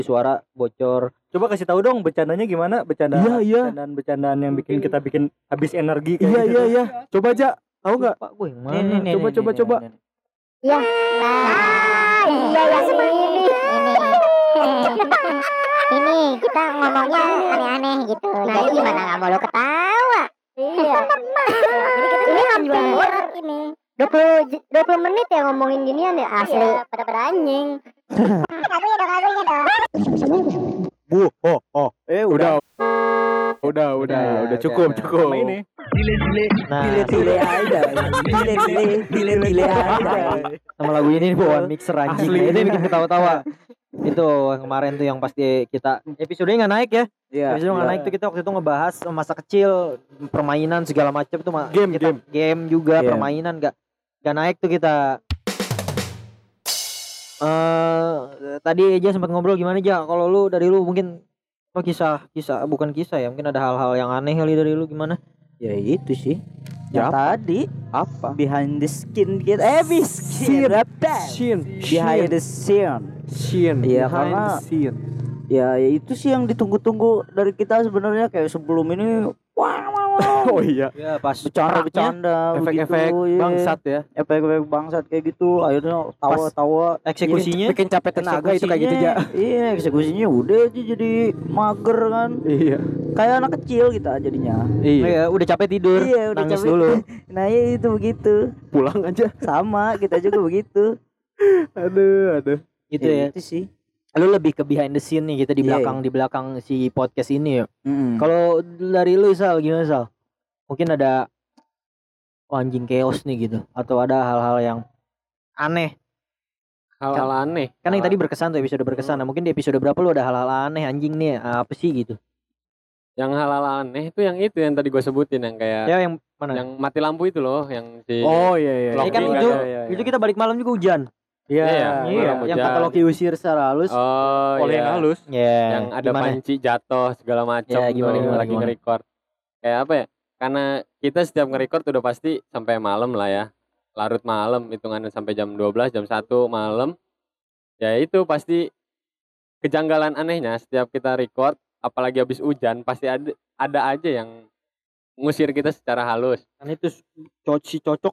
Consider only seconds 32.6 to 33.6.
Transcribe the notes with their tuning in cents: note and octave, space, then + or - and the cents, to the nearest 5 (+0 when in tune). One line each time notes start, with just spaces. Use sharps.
A#3 -25 G#4 -25 C#5 -5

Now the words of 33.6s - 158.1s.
udah. udah, udah, Udah, udah, udah, cukup, udah. cukup. Sama ini. nah Tile aja. Tile tile tile tile aja. sama lagu ini nih bawaan mixer anjing Asli. ini bikin ketawa-tawa itu yang kemarin tuh yang pasti kita episodenya nggak naik ya Iya. episode nggak naik tuh kita waktu itu ngebahas masa kecil permainan segala macam tuh Game, kita, game. game juga Game. permainan nggak nggak naik tuh kita eh tadi aja sempat ngobrol gimana aja kalau lu dari lu mungkin apa kisah kisah bukan kisah ya mungkin ada hal-hal yang aneh kali dari lu gimana Ya itu sih. Ya, Yang tadi Apa? behind the skin gitu. Eh skin. Shin, Behind the scene. Shin, Iya, behind karena- the scene. Ya, ya itu sih yang ditunggu-tunggu dari kita sebenarnya kayak sebelum ini wah wah wah Oh iya, ya pas bercanda-bercanda efek-efek begitu, iya. bangsat ya. efek-efek bangsat kayak gitu akhirnya tawa-tawa. Eksekusinya? Bikin capek tenaga itu kayak gitu aja Eksekusinya- iya eksekusinya udah aja jadi mager kan. Iya, kayak anak kecil kita jadinya. Iya. Iya, udah capek tidur iya udah nangis capek. dulu. Nah iya itu begitu. Pulang aja. sama kita juga begitu. Aduh, aduh. gitu ya. Itu sih lu lebih ke behind the scene nih kita di Iya, belakang di belakang si podcast ini ya. Mm-mm. Kalau dari lu Sal gimana Sal? Mungkin ada oh, anjing chaos nih gitu atau ada hal-hal yang aneh. hal-hal aneh Kan yang tadi berkesan tuh episode berkesan. Nah, mungkin di episode berapa lu ada hal-hal aneh anjing nih apa sih gitu? yang hal-hal aneh itu yang itu yang tadi gue sebutin yang kayak Ya yang mana? yang mati lampu itu loh yang si Oh iya iya. Loki Ya kan itu ada, itu kita balik malam juga hujan. Iya. Iya, Iya, malam yang hujan. kata Loki usir secara halus. oh Oleh yang iya. halus. Ya, yang ada gimana? panci jatuh segala macam Ya, gimana, tuh, gimana, lagi gimana? nge-record kayak apa ya karena kita setiap nge-record udah pasti sampai malam lah ya larut malam hitungannya sampai jam 12 jam 1 malam ya itu pasti kejanggalan anehnya setiap kita record apalagi habis hujan pasti ada ada aja yang ngusir kita secara halus Kan itu co- si cocok